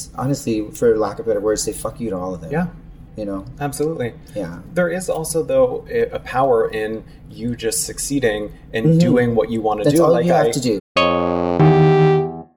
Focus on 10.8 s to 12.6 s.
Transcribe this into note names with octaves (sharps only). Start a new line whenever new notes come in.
F2 C#5 D#5
E2 D#3 G4